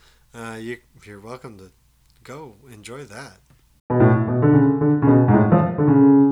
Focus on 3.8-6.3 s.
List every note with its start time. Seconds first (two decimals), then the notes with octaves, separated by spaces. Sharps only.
3.90 B2
4.00 A2
4.28 B2
4.42 D3
4.53 C#3
4.81 D3
5.02 C#3
5.07 B2
5.28 G#2
5.33 A2
5.52 F3
5.78 D3
5.87 C#3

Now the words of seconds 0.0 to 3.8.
Uh, you, you're welcome to go enjoy that.